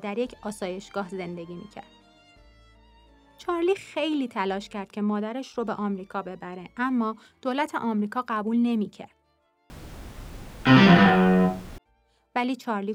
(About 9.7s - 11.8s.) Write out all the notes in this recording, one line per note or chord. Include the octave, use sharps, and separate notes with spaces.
C3
G3
F2
G2
F#2